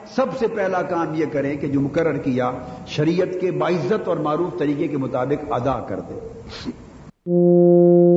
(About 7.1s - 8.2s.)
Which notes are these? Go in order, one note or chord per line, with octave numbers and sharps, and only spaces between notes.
F3